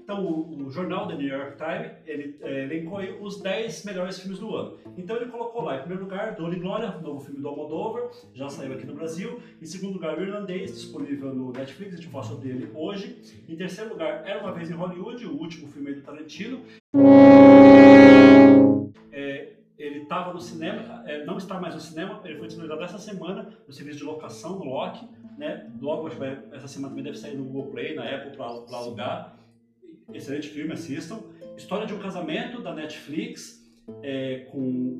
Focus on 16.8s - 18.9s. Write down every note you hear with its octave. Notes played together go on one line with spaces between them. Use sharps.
G#2 C3 C#4